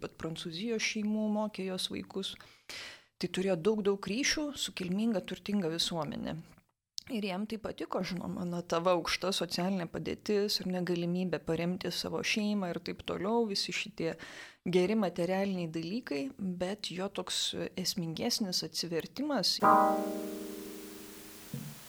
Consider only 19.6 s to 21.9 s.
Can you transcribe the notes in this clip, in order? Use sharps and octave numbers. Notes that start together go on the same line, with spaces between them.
G3 G#3 A#3 D#4 G4